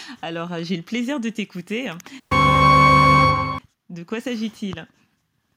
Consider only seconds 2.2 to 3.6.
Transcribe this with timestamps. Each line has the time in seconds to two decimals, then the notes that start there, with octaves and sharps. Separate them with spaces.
2.31 D2 G2 C4 C#6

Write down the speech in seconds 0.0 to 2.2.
Alors j'ai le plaisir de t'écouter.